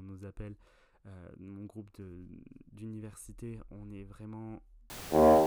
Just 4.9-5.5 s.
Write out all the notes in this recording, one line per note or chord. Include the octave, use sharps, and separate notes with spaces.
D#2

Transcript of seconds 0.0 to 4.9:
nous appelle, euh, mon groupe d'université, on est vraiment